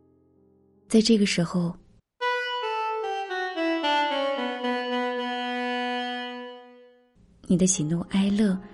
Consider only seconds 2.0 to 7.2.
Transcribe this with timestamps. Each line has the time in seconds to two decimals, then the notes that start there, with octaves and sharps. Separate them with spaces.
2.22 B4
2.63 A4
3.03 G4
3.30 F#4
3.56 E4
3.83 D4
4.11 C#4
4.37 B3
4.64 B3
4.91 B3
5.18 B3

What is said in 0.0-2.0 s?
在这个时候，